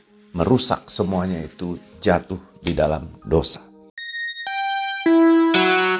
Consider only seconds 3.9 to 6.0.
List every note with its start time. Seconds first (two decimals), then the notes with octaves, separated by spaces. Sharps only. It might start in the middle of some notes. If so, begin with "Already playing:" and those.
3.98 A#6
4.47 G5
5.06 E4
5.55 F#3